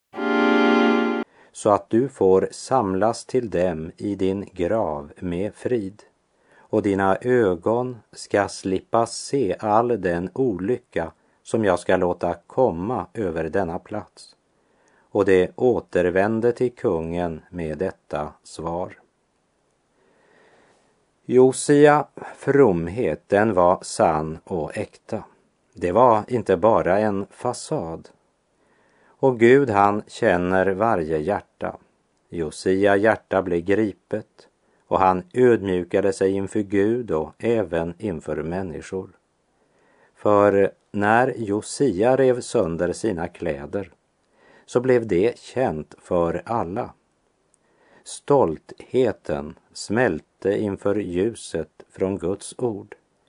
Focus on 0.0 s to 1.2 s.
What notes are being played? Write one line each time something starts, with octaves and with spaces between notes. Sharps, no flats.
A#3 C4 D4 F4 G4 G#4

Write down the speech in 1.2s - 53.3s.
så att du får samlas till dem i din grav med frid, och dina ögon ska slippa se all den olycka som jag ska låta komma över denna plats och det återvände till kungen med detta svar. Josia fromhet, den var sann och äkta. Det var inte bara en fasad. Och Gud han känner varje hjärta. Josia hjärta blev gripet och han ödmjukade sig inför Gud och även inför människor. För när Josia rev sönder sina kläder så blev det känt för alla. Stoltheten smälte inför ljuset från Guds ord